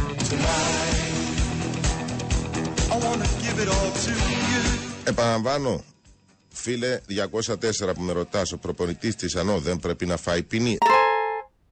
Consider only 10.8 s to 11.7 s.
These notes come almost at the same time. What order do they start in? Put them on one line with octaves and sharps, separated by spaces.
A#5 A4 C5 G#5